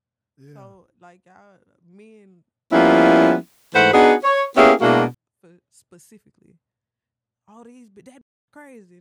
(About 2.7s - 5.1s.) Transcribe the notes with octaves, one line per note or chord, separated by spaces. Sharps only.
F3 G3 A#3 B3 C#4 E4
G#2 E3 A3 B4 C5 F#5
B3 D4 D#4 F#4 G#4
C#5
A#3 B3 C#4 E4 G4 G#4
B2 G#3 A#3 D4 E4 F#4